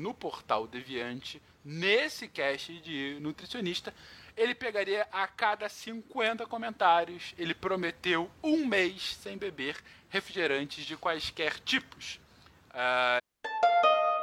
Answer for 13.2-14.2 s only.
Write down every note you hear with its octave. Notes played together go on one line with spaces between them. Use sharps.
A5
F5
D#5